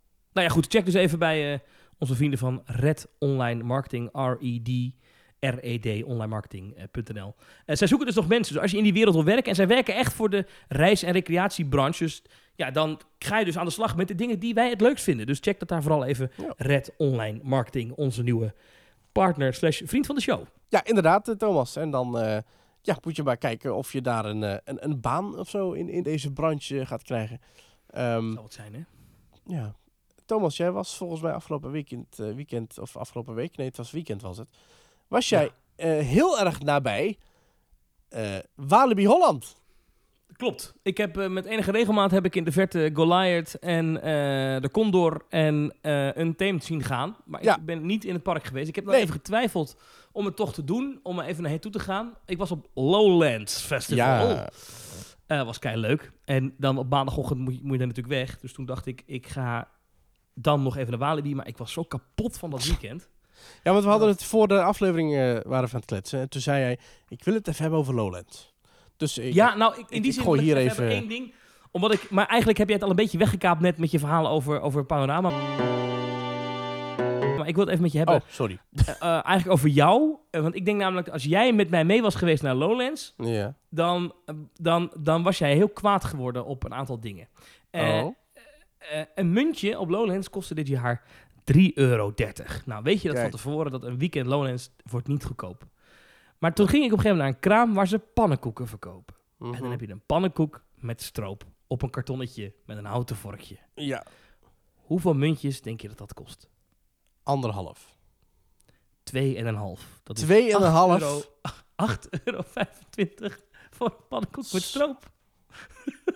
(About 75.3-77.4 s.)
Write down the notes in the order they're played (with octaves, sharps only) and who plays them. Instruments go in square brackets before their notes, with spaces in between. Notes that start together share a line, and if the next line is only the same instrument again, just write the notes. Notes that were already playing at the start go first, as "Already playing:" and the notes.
Already playing: [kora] C#3 [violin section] D4 G4 D5
[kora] B2
[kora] B2 [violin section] C#4 F#4 C#5 F#5 A5
[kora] C#3